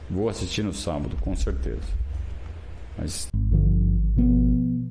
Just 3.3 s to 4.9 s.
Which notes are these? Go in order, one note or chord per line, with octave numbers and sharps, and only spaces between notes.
G#1
G#1 G2 D3 F3
B2 F3 B3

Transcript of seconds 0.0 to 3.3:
Vou assistir no sábado, com certeza. Mas